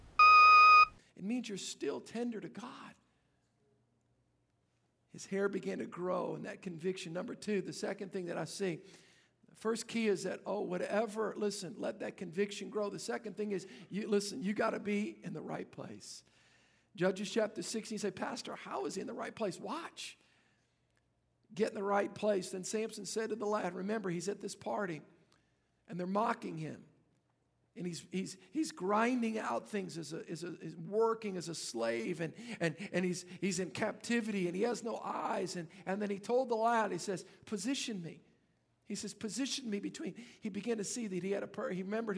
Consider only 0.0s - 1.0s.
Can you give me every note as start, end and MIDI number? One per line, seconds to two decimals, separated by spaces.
0.19 0.83 87